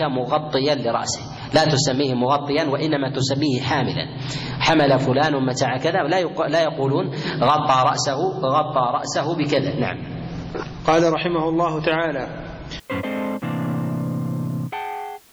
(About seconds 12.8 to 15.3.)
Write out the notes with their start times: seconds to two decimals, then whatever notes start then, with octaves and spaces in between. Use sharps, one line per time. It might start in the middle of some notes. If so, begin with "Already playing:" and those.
12.90 F#2 A2 C3 C#4 B4 C5
13.03 G#3 C4 D4 A4 C5 D#5
13.42 A2 C3 E3 A#3 C4 D4
14.72 G#4 F#5 G5 A5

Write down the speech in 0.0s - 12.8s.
مغطيا لرأسه. لا تسميه مغطيا وإنما تسميه حاملا. حمل فلان متاع كذا. لا لا يقولون غطى رأسه غطى رأسه بكذا. نعم. قال رحمه الله تعالى